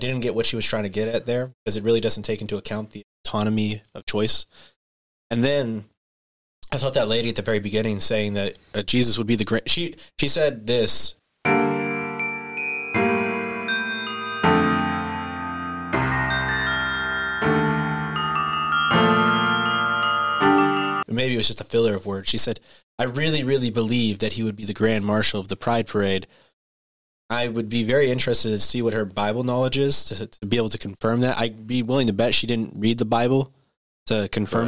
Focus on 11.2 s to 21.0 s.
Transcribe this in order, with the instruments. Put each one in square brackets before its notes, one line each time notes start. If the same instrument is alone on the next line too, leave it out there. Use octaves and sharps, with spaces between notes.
[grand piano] D3 G3 A#3 [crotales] D7
[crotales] D7
D#7
[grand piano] A2 G3 A#3 [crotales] C7
[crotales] G6
D#6
[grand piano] F2 D3 A3 [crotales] D#6
[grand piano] C2 C3 G3 [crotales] C7
[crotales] A#6
G6
A6
F6
[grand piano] D#2 D3 A3
[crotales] D#6
D6
D#6
F6
[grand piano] A#2 F3 A3 [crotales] D#6
[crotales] D#6
F6
F6
D#6
D#6
[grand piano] D3 G3 D4 G4
[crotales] D6
D#6